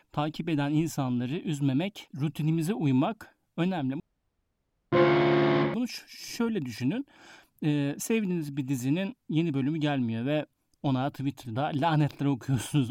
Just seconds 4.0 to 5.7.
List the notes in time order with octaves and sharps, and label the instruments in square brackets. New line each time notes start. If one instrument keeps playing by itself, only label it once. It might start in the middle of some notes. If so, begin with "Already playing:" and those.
[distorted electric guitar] D2 C#4 [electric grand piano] F4 C5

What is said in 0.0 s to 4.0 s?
takip eden insanları üzmemek, rutinimize uymak önemli.